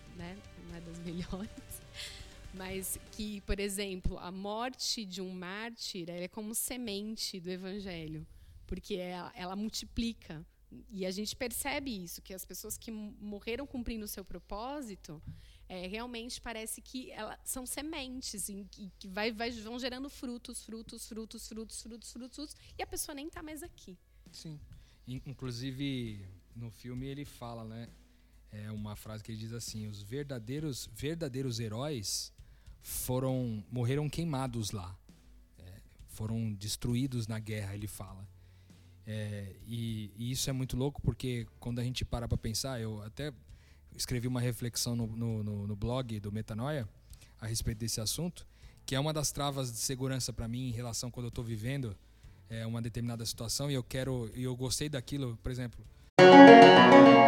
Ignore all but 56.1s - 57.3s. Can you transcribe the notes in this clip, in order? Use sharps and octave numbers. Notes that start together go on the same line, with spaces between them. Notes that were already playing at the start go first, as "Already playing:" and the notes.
F#3
C#4
A#3
F#3
B2
C#4
A#3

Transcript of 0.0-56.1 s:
né, não é das melhores, mas que, por exemplo, a morte de um mártir é como semente do evangelho, porque ela, ela multiplica. E a gente percebe isso, que as pessoas que morreram cumprindo o seu propósito, é, realmente parece que ela, são sementes em que, que vai, vai- vão gerando frutos, frutos, frutos, frutos, frutos, frutos, frutos, e a pessoa nem está mais aqui. Sim. In- Inclusive, no filme ele fala, né? É uma frase que ele diz assim: os verdadeiros, verdadeiros heróis foram morreram queimados lá, É, foram destruídos na guerra. Ele fala. É, e, e, isso é muito louco porque quando a gente para para pensar, eu até escrevi uma reflexão no, no, no, no blog do Metanoia a respeito desse assunto, que é uma das travas de segurança para mim em relação quando eu estou vivendo é, uma determinada situação e eu quero e eu gostei daquilo, por exemplo,